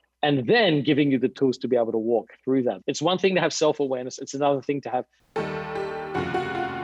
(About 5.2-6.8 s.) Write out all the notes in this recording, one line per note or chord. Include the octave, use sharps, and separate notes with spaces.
D#2 D#3 G3 A4
G4
F1 D#2 C#3 F3 F#4
F#4
F4